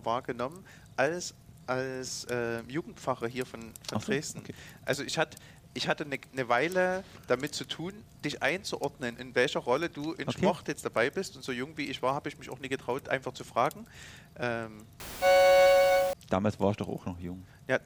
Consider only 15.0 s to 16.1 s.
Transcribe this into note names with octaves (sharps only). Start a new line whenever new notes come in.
C#5 F#5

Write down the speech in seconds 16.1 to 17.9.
damals war ich doch auch noch jung. Ja,